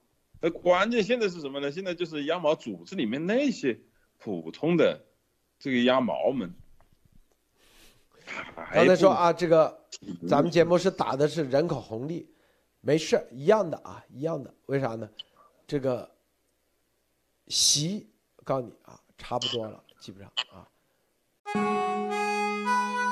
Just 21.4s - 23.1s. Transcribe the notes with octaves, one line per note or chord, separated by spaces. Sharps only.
G#4
G#3 F#4
G#4
B4
B4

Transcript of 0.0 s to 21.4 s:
那关键现在是什么呢？现在就是鸭毛组织里面那些普通的这个鸭毛们，刚才说啊，这个咱们节目是打的是人口红利，没事一样的啊，一样的。为啥呢？这个习，告诉你啊，差不多了，基本上啊。